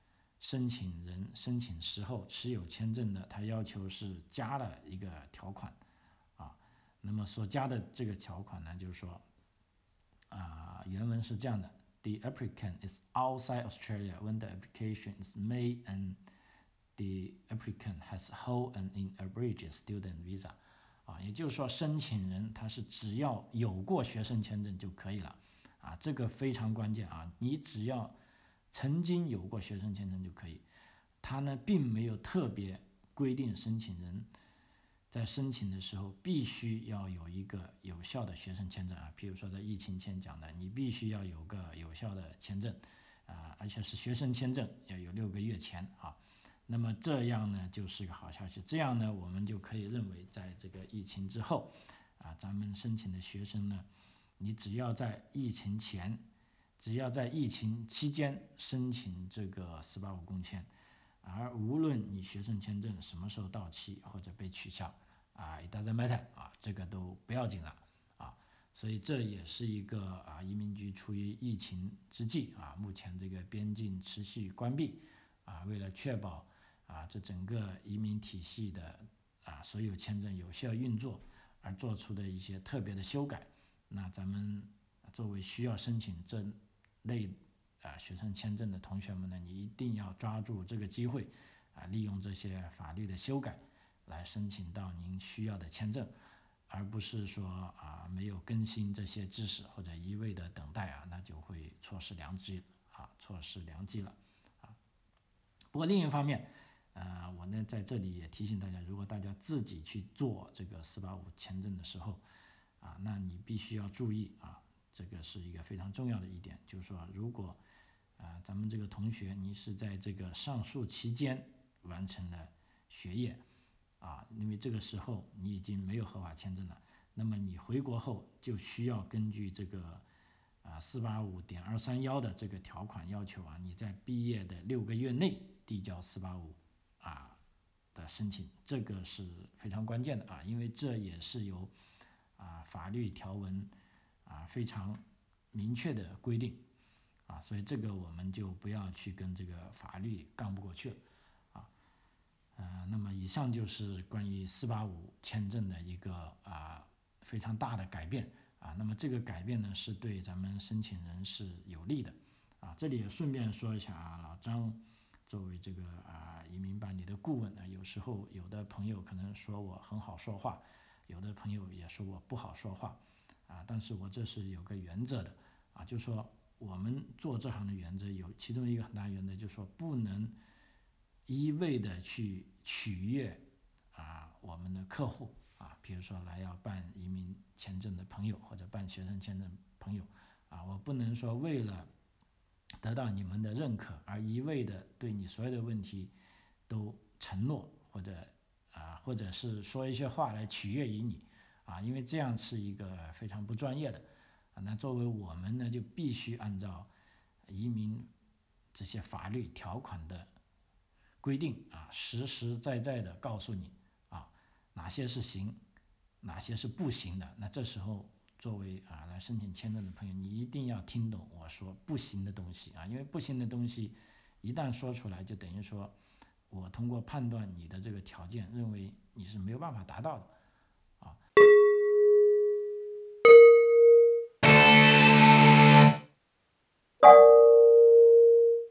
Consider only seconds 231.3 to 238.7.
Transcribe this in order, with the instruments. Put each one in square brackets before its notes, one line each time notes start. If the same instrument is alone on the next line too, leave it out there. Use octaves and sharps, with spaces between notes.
[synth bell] G#4
A#4
[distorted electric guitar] D2 A4
[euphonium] A#4 [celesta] D5 G#5 [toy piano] F#5 C#6 D#6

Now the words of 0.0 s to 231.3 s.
申请人申请时候持有签证的，他要求是加了一个条款，啊，那么所加的这个条款呢，就是说，啊，原文是这样的：The applicant is outside Australia when the application is made and the applicant has hold an in a bridge student visa。啊，也就是说申请人他是只要有过学生签证就可以了，啊，这个非常关键啊，你只要曾经有过学生签证就可以，他呢并没有特别规定申请人。在申请的时候，必须要有一个有效的学生签证啊，比如说在疫情前讲的，你必须要有个有效的签证啊，而且是学生签证，要有六个月前啊。那么这样呢，就是个好消息。这样呢，我们就可以认为，在这个疫情之后啊，咱们申请的学生呢，你只要在疫情前，只要在疫情期间申请这个四八五工签。而无论你学生签证什么时候到期或者被取消，啊，it doesn't matter，啊，这个都不要紧了，啊，所以这也是一个啊，移民局处于疫情之际，啊，目前这个边境持续关闭，啊，为了确保啊这整个移民体系的啊所有签证有效运作而做出的一些特别的修改，那咱们作为需要申请这类。啊，学生签证的同学们呢，你一定要抓住这个机会，啊，利用这些法律的修改来申请到您需要的签证，而不是说啊没有更新这些知识或者一味的等待啊，那就会错失良机啊，错失良机了啊。不过另一方面，呃，我呢在这里也提醒大家，如果大家自己去做这个四八五签证的时候，啊，那你必须要注意啊，这个是一个非常重要的一点，就是说如果啊，咱们这个同学，你是在这个上诉期间完成了学业，啊，因为这个时候你已经没有合法签证了，那么你回国后就需要根据这个啊四八五点二三幺的这个条款要求啊，你在毕业的六个月内递交四八五啊的申请，这个是非常关键的啊，因为这也是由啊法律条文啊非常明确的规定。啊，所以这个我们就不要去跟这个法律杠不过去了，啊，呃，那么以上就是关于四八五签证的一个啊非常大的改变啊，那么这个改变呢是对咱们申请人是有利的，啊，这里也顺便说一下啊，老张作为这个啊移民办理的顾问呢，有时候有的朋友可能说我很好说话，有的朋友也说我不好说话，啊，但是我这是有个原则的，啊，就说。我们做这行的原则有其中一个很大原则，就是说不能一味的去取悦啊我们的客户啊，比如说来要办移民签证的朋友或者办学生签证朋友啊，我不能说为了得到你们的认可而一味的对你所有的问题都承诺或者啊或者是说一些话来取悦于你啊，因为这样是一个非常不专业的。那作为我们呢，就必须按照移民这些法律条款的规定啊，实实在在的告诉你啊，哪些是行，哪些是不行的。那这时候，作为啊来申请签证的朋友，你一定要听懂我说不行的东西啊，因为不行的东西一旦说出来，就等于说我通过判断你的这个条件，认为你是没有办法达到的啊。